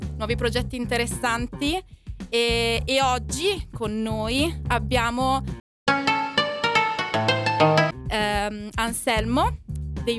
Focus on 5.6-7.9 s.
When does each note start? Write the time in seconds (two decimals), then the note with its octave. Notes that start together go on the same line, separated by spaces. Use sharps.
5.88 C#4
6.07 A4
6.38 D5
6.64 A#4
6.75 A4
6.99 F#4
7.14 A2
7.28 C5
7.46 A5
7.60 D#3
7.77 E4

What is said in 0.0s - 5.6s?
nuovi progetti interessanti e, e oggi con noi abbiamo